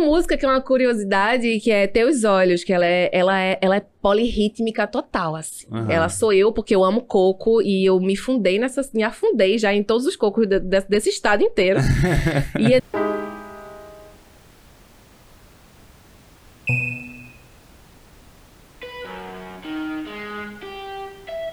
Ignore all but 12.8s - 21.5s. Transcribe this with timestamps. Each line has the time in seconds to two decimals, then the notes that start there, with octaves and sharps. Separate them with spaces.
12.94 G#3 D#4 E4 G4
16.67 B2 D#7 E7
18.83 B4
19.05 F#2
19.65 D#3
20.07 G#3
20.62 G4
21.28 E5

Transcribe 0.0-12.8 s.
música que é uma curiosidade, que é Teus Olhos, que ela é, ela é, ela é polirrítmica total, assim. Aham. Ela sou eu, porque eu amo coco, e eu me fundei nessa, me afundei já em todos os cocos de- de- desse estado inteiro. Ia